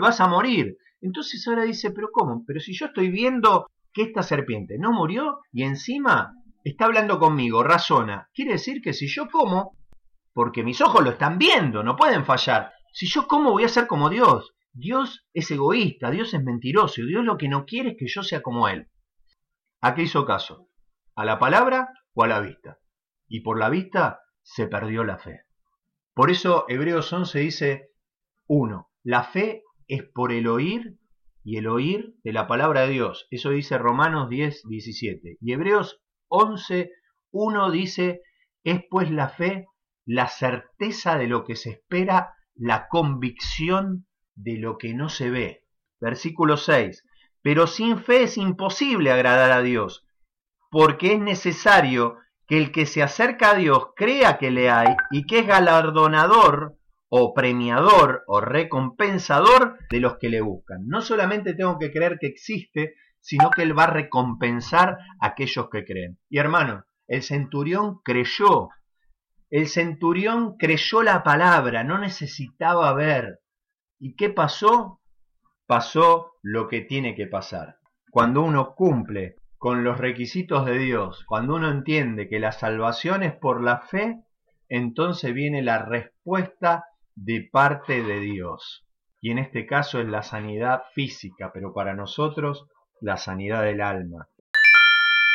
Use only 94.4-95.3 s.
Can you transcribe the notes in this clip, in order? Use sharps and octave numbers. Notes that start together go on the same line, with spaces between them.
A6
D7
F6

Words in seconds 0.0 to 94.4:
vas a morir. Entonces ahora dice, pero ¿cómo? Pero si yo estoy viendo que esta serpiente no murió y encima está hablando conmigo, razona. Quiere decir que si yo como, porque mis ojos lo están viendo, no pueden fallar, si yo como voy a ser como Dios. Dios es egoísta, Dios es mentiroso y Dios lo que no quiere es que yo sea como Él. ¿A qué hizo caso? ¿A la palabra o a la vista? Y por la vista se perdió la fe. Por eso Hebreos 11 dice, 1. La fe es por el oír y el oír de la palabra de Dios. Eso dice Romanos 10, 17. Y Hebreos 11, 1 dice, es pues la fe la certeza de lo que se espera, la convicción de lo que no se ve. Versículo 6. Pero sin fe es imposible agradar a Dios, porque es necesario que el que se acerca a Dios crea que le hay y que es galardonador o premiador o recompensador de los que le buscan. No solamente tengo que creer que existe, sino que Él va a recompensar a aquellos que creen. Y hermano, el centurión creyó, el centurión creyó la palabra, no necesitaba ver. ¿Y qué pasó? Pasó lo que tiene que pasar. Cuando uno cumple con los requisitos de Dios, cuando uno entiende que la salvación es por la fe, entonces viene la respuesta de parte de Dios. Y en este caso es la sanidad física, pero para nosotros la sanidad del alma,